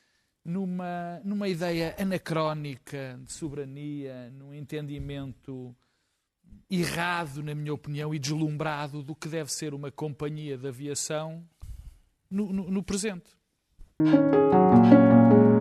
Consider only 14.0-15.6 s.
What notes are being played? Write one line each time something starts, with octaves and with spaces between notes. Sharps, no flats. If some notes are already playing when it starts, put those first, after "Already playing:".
Already playing: D#3
C#4
G#4
F#3
A#2
C#4
A#2
G#3